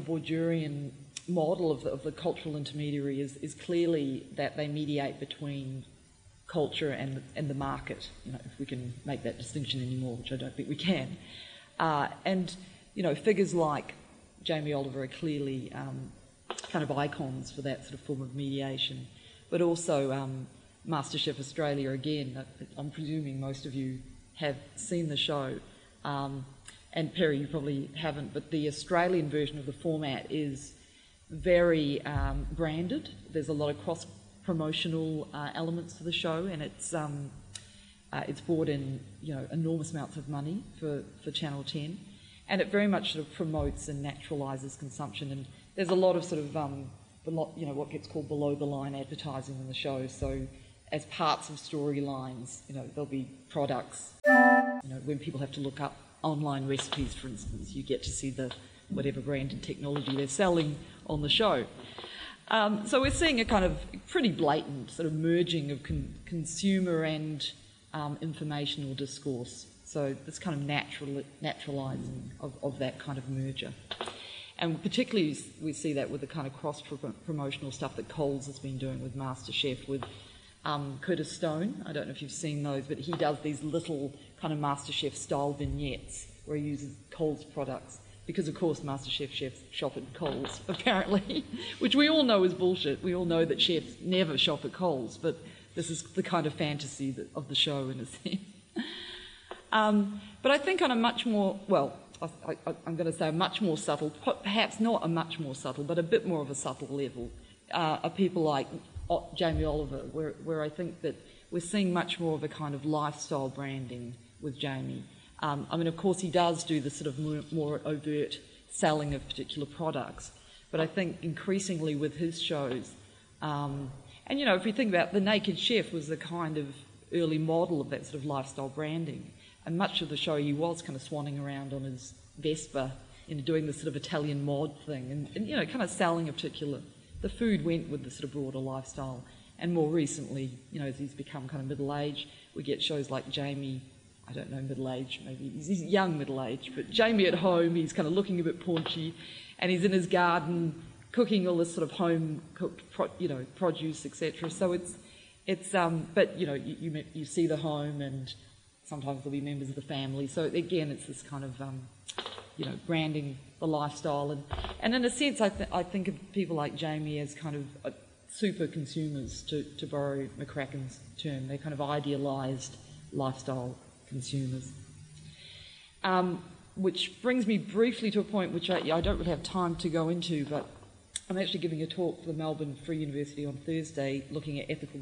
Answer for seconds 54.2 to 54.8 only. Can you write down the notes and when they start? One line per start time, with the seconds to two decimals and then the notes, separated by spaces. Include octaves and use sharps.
54.24 D5
54.28 C4
54.32 B3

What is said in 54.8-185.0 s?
You know when people have to look up online recipes, for instance, you get to see the whatever branded technology they're selling on the show. Um, so we're seeing a kind of pretty blatant sort of merging of con- consumer and um, informational discourse. So this kind of natural, naturalising of, of that kind of merger. And particularly we see that with the kind of cross promotional stuff that Coles has been doing with MasterChef, with um, Curtis Stone. I don't know if you've seen those, but he does these little kind of MasterChef style vignettes where he uses Coles products because of course MasterChef chefs shop at Coles, apparently, which we all know is bullshit. We all know that chefs never shop at Coles, but this is the kind of fantasy that, of the show in a sense. um, but I think on a much more, well, I, am going to say a much more subtle, perhaps not a much more subtle, but a bit more of a subtle level, uh, are people like Jamie Oliver, where, where I think that we're seeing much more of a kind of lifestyle branding with Jamie. Um, I mean, of course, he does do the sort of more, more, overt selling of particular products, but I think increasingly with his shows, um, and you know, if you think about The Naked Chef was the kind of early model of that sort of lifestyle branding, and much of the show he was kind of swanning around on his Vespa, you know, doing the sort of Italian mod thing, and, and you know, kind of selling a particular. The food went with the sort of broader lifestyle. And more recently, you know, as he's become kind of middle aged, we get shows like Jamie I don't know, middle age, maybe he's young middle age, but Jamie at home, he's kind of looking a bit paunchy, and he's in his garden cooking all this sort of home cooked, pro, you know, produce, etc. So it's, it's, um, but you know, you, you, you, see the home, and sometimes there'll be members of the family. So again, it's this kind of, um, you know, branding the lifestyle, and and in a sense, I, th- I think of people like Jamie as kind of uh, super consumers, to, to borrow McCracken's term. They're kind of idealised lifestyle consumers. Um, which brings me briefly to a point which I, I, don't really have time to go into, but I'm actually giving a talk for the Melbourne Free University on Thursday looking at ethical